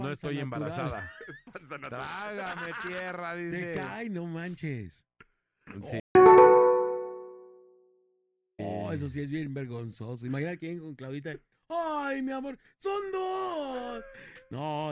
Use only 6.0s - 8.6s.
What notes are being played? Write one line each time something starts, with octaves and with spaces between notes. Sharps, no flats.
F#4
A4
B4